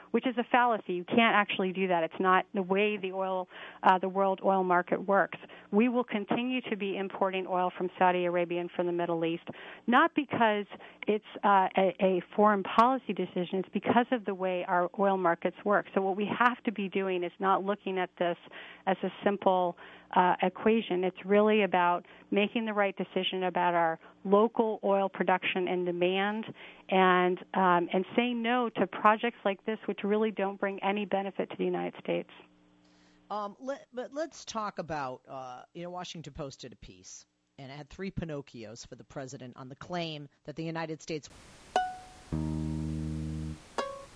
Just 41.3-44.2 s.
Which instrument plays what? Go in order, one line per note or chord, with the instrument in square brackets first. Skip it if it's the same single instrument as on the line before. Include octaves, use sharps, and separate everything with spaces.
[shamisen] F#5
[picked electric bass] D#2
[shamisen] C5 C#5